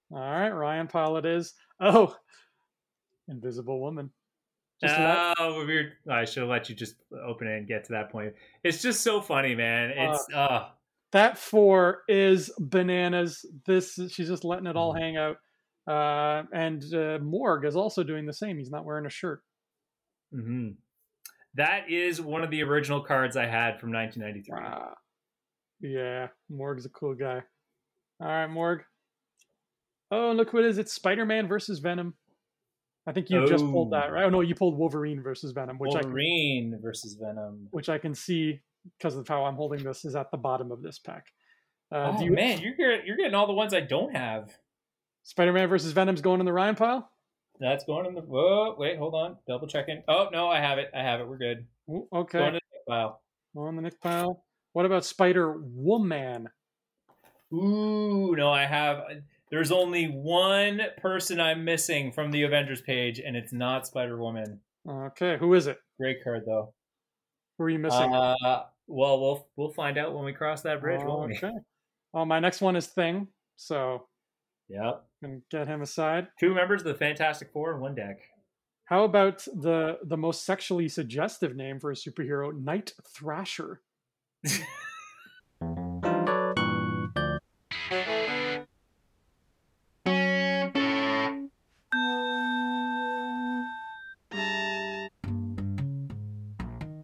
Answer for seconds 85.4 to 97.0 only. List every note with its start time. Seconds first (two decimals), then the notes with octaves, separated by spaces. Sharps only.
85.61 E2
85.77 F2
86.03 E3 F3 G3 D4 D#4 F4
86.27 F#3 A4 B4 C#5 D5
86.56 G2 A#2 E3 C#6 F#6
87.16 D2 F3 D5 G6
87.72 E4 G#4
87.91 F#3 G#3 D4
88.06 E3 A3 D4 G#4
88.27 D3 B3
90.06 F#3 C#4
90.75 C#4 A4 C#5
91.92 B3 A5 G6
94.33 G2 G#4 E5 A5 A#5
95.24 G2 A#3
95.58 G2
95.78 C#3
96.10 G#2
96.60 A#1
96.81 D#3